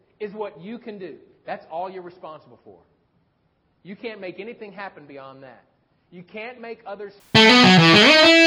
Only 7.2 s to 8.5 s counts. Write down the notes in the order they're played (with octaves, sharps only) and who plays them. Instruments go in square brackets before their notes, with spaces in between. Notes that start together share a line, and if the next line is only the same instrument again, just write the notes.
[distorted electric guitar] A3
B3
F#3
E3
G#3
D#4
E4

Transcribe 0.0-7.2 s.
is what you can do. That's all you're responsible for. You can't make anything happen beyond that. You can't make others